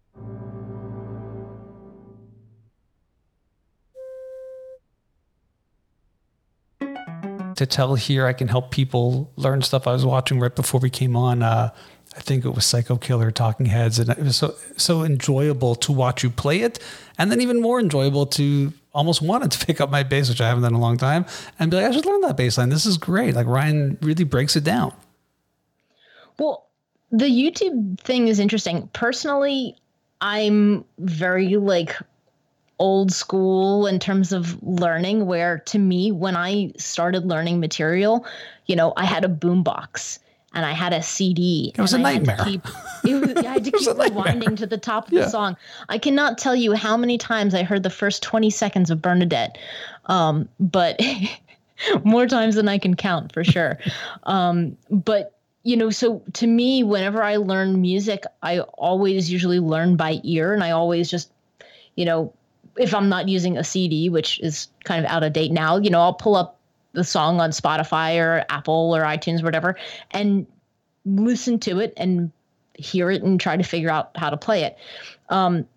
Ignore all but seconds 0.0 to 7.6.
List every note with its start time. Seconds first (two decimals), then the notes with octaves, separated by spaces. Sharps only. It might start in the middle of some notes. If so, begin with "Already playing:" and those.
0.15 A1 B2 G3
3.96 C5
6.81 C#4
6.96 F#5
7.07 E3
7.23 G3
7.39 F#3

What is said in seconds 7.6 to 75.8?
to tell here? I can help people learn stuff. I was watching right before we came on. Uh, I think it was Psycho Killer Talking Heads, and it was so so enjoyable to watch you play it, and then even more enjoyable to almost wanted to pick up my bass, which I haven't done in a long time, and be like, I should learn that bass line. This is great. Like Ryan really breaks it down. Well, the YouTube thing is interesting. Personally, I'm very like old school in terms of learning where to me when i started learning material you know i had a boombox and i had a cd it was a nightmare. keep, was, i had to keep rewinding to the top of yeah. the song. I cannot tell you how many times i heard the first 20 seconds of bernadette um, but more times than i can count for sure. Um, but you know, so to me, whenever I learn music, I always usually learn by ear and I always just, you know, if I'm not using a CD, which is kind of out of date now, you know, I'll pull up the song on Spotify or Apple or iTunes, whatever, and listen to it and hear it and try to figure out how to play it. Um,